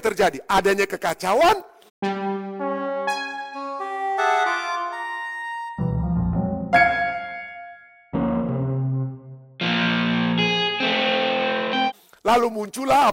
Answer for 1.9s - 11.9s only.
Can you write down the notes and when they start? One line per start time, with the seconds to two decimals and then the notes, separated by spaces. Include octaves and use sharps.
2.02 G3
2.60 C#4
3.07 G#5
3.54 C#4
3.79 G4
4.18 G#4 E5 F#5 A5
4.46 F4 D6
4.92 A#5
5.78 C#2 B2 E3 G3
6.00 F3 G3
6.15 A#1 F2 A#2 F3
6.35 F3 F#3 G#3 C4
6.73 F5 G#6 C#7
8.13 D2 F3 A#3 C#4
8.49 C3
9.61 A#2 F3
10.39 G#4
10.80 A3 C4
11.73 G5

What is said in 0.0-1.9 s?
terjadi. Adanya kekacauan,